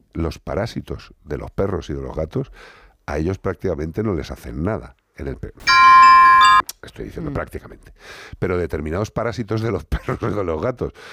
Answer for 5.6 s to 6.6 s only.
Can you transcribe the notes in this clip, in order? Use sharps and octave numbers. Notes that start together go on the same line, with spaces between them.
C6 F6 G#6 A#6 D7
C6 A6
A6 E7
G#6
D#6 G#6 F7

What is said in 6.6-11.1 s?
estoy diciendo Mm. prácticamente. Pero determinados parásitos de los perros y de los gatos,